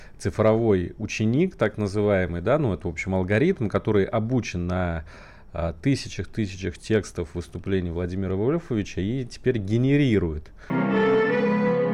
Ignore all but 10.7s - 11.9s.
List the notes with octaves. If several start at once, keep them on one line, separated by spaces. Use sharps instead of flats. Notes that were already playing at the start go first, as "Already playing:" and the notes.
Already playing: C3 E3 G3 A#3 C#4
A4
C#3 F3 G#3 B3 B4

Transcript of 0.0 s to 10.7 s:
цифровой ученик, так называемый, да, ну, это, в общем, алгоритм, который обучен на тысячах-тысячах текстов выступлений Владимира Вольфовича и теперь генерирует